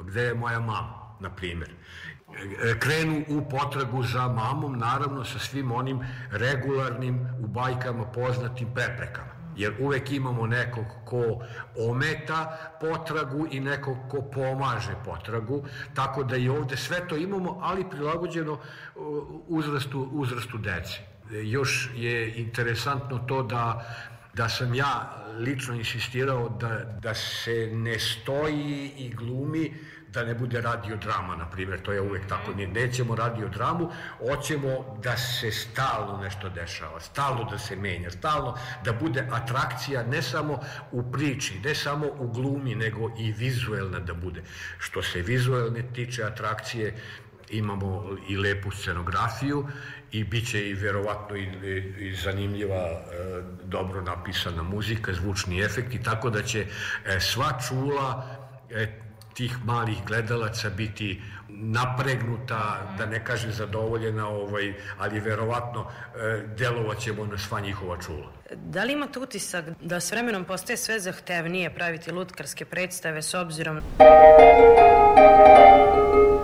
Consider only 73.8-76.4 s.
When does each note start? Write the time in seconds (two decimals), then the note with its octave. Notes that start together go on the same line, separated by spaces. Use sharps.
73.99 A#4 D#5 G5
74.19 A#4
74.38 A#4 F5 G#5
74.58 A#4
74.77 G#4 F5 G#5
74.97 G#4
75.16 G#4 D#5 G5
75.35 G#4
75.45 G5
75.55 G#4 D5 F5
75.75 G#4
75.93 G#4
76.13 G#4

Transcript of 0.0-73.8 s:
Gde je moja mama, na primjer. E, krenu u potragu za mamom, naravno sa svim onim regularnim u bajkama poznatim preprekama jer uvek imamo nekog ko ometa potragu i nekog ko pomaže potragu, tako da i ovde sve to imamo, ali prilagođeno uzrastu, uzrastu dece još je interesantno to da da sam ja lično insistirao da, da se ne stoji i glumi da ne bude radiodrama, na primjer, to je uvek tako, ne, nećemo radiodramu, hoćemo da se stalno nešto dešava, stalno da se menja, stalno da bude atrakcija ne samo u priči, ne samo u glumi, nego i vizuelna da bude. Što se vizuelne tiče atrakcije, imamo i lepu scenografiju i bit će i verovatno i, i, zanimljiva, e, dobro napisana muzika, zvučni efekti, tako da će e, sva čula e, tih malih gledalaca biti napregnuta, da ne kažem zadovoljena, ovaj, ali verovatno e, delovaćemo na sva njihova čula. Da li imate utisak da s vremenom postaje sve zahtevnije praviti lutkarske predstave s obzirom